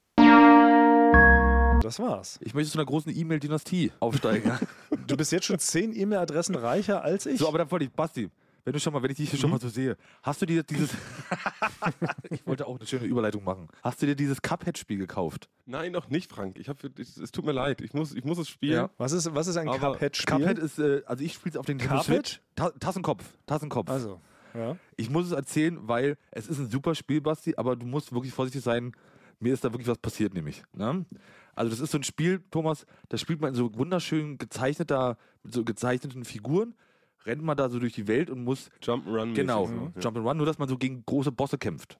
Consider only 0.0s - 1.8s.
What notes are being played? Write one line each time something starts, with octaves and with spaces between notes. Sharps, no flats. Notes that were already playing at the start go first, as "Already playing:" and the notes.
A#3 D4 A#5
C2 C#6 G#6